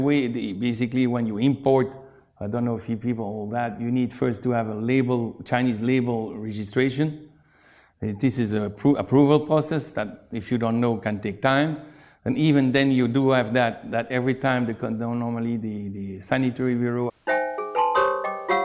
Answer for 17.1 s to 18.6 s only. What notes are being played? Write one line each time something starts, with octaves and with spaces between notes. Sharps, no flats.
D#4 C5 E5 G5 G#5
G#4
B4 G#5 A5 C6
G4 A#4 C5 C#5 C6 D#6
D#5 G5 D6
F4 G4 C#5 F5 F#5 E6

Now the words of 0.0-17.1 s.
way the, basically when you import, I don't know if you people all that, you need first to have a label, Chinese label registration. This is a appro- approval process that, if you don't know, can take time. And even then, you do have that. That every time, the, normally the, the sanitary bureau